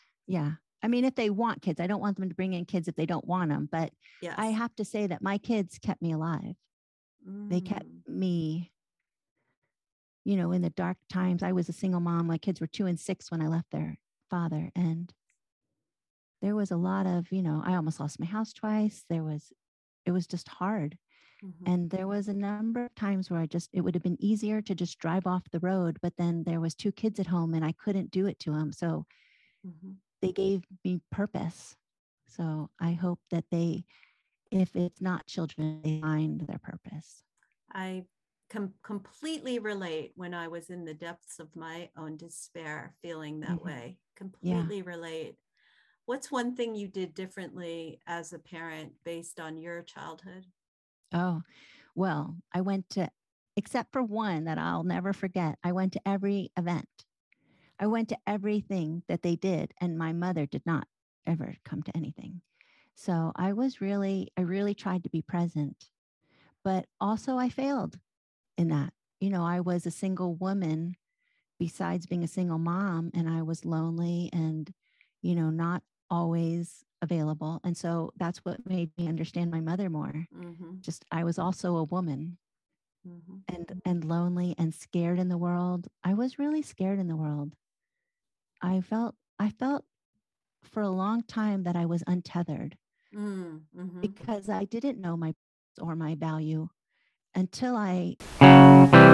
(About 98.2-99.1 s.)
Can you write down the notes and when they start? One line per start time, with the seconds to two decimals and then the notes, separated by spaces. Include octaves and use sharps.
98.41 C#3 F#3
98.93 C3 E3 G3